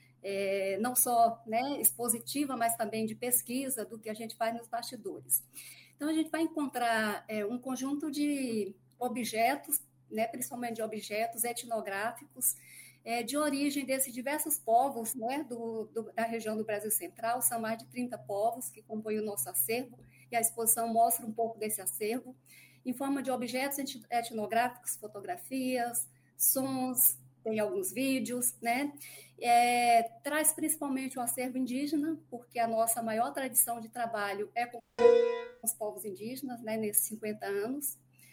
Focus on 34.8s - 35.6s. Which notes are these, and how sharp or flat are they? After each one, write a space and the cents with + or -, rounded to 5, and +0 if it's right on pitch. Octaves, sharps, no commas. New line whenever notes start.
A#3 +0 B4 +0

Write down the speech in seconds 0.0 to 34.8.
é, não só né, expositiva, mas também de pesquisa do que a gente faz nos bastidores. Então, a gente vai encontrar é, um conjunto de objetos, né, principalmente de objetos etnográficos, é, de origem desses diversos povos né, do, do, da região do Brasil Central, são mais de 30 povos que compõem o nosso acervo, e a exposição mostra um pouco desse acervo, em forma de objetos etnográficos, fotografias, sons, tem alguns vídeos, né? É, traz principalmente o acervo indígena, porque a nossa maior tradição de trabalho é com